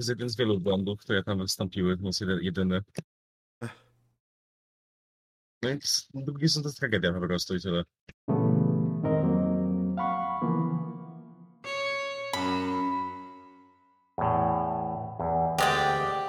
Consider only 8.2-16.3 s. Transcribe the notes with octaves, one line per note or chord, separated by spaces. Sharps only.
A#2 C#3 E3 G3 A3 B3
F2 G#2 D#3 C4 A#4 D#5
F2 F#3 A#3 C4
F5 F#5 B5 C#6
C#3 E3 F3 A#3 B3
C#5
F#2 B5
E2 A2
E2
D2 G#3 G4 D5 G5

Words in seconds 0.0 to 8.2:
Jest jeden z wielu błędów, które tam wystąpiły. Jest jeden, jedyny. No więc drugie są to tragedia po prostu i tyle.